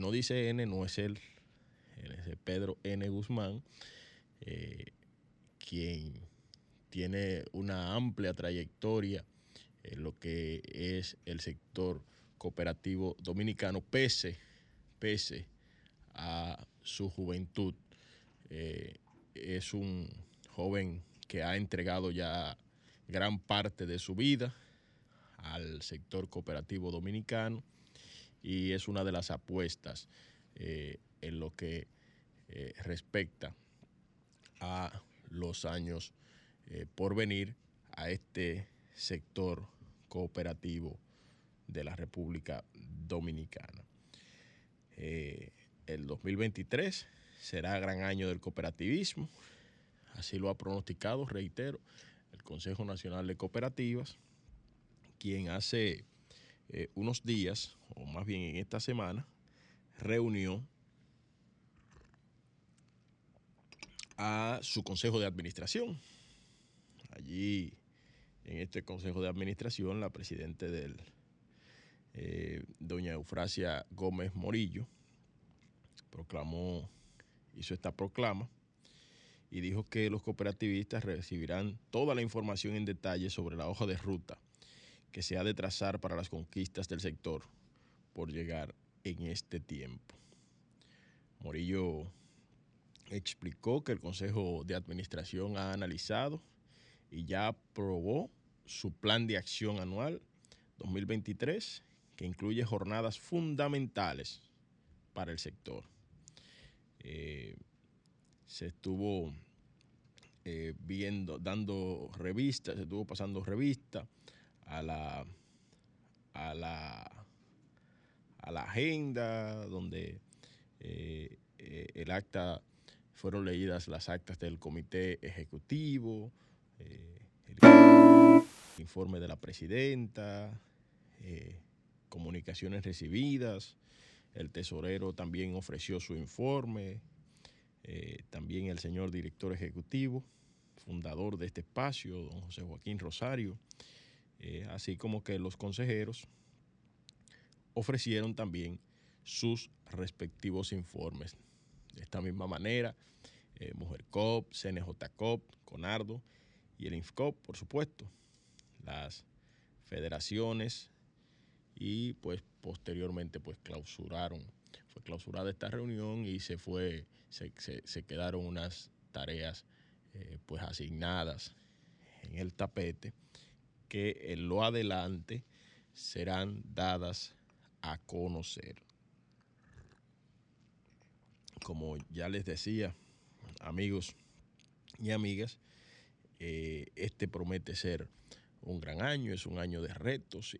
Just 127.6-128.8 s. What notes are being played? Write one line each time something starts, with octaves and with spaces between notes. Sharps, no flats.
A#2 C#4 D4 E4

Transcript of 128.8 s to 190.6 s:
informe de la presidenta, comunicaciones recibidas, el tesorero también ofreció su informe, eh, también el señor director ejecutivo, fundador de este espacio, don José Joaquín Rosario, eh, así como que los consejeros ofrecieron también sus respectivos informes. De esta misma manera, eh, Mujer COP, CNJ COP, CONARDO y el INFCOP, por supuesto, las federaciones y pues posteriormente pues clausuraron, fue clausurada esta reunión y se fue, se, quedaron unas tareas eh, pues asignadas en el tapete que en lo adelante serán dadas a conocer. Como ya les decía, amigos y amigas, eh, este promete ser un gran año, es un año de retos